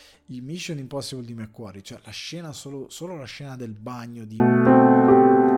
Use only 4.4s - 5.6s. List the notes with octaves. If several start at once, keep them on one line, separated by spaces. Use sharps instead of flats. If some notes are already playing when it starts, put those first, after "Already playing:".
Already playing: B2 A3
C4
G4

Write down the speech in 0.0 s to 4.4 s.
Il Mission Impossible di McQuarrie cioè la scena solo, solo la scena del bagno di